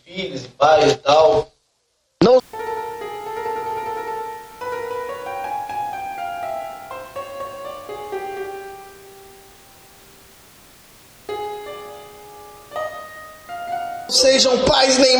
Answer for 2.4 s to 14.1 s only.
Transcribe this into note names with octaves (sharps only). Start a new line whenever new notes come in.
A4
A#4
A4
A#4
G#4
A4
A#4
A4
A#4
A4
A#4
A4
A#4
A4
B4
A#4
B4
C#5
G5
G#5
G#5
G5
F5
E5
C5
C#5
C#5
D5
G#4
G4
G4
G#4
D5
D5
D#5
F5
F5
F#5